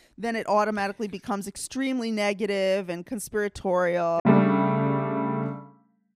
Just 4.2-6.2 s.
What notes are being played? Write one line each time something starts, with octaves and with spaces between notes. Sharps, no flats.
C#3 G3 A3 D4